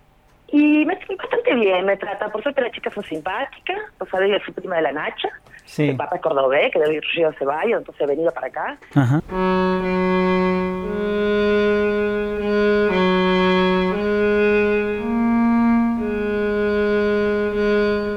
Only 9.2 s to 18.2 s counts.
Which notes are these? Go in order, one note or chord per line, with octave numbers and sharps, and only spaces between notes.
F#3
F#3
G#3
G#3
F#3
G#3
A#3
G#3
G#3